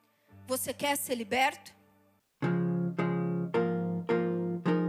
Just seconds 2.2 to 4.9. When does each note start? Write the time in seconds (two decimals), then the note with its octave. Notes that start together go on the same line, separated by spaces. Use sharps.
2.42 C#3 F3 G#3
2.99 C#3 F3 G#3
3.54 G#2 F3 A#3 F4 A#4
4.09 G#2 F3 A#3 F4 A#4
4.66 F3 G#3 D#4 A#4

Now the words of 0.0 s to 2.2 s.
Você quer ser liberto?